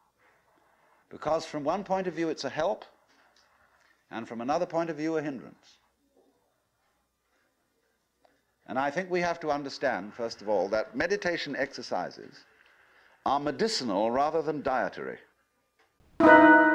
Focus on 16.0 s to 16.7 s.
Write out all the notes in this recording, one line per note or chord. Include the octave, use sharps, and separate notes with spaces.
D#4 E4 B4